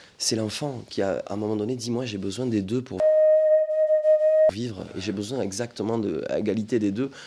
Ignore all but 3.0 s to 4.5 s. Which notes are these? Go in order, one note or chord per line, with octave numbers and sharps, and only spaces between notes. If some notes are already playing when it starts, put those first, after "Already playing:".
Already playing: D#5
D#5
D#5
D#5
D#5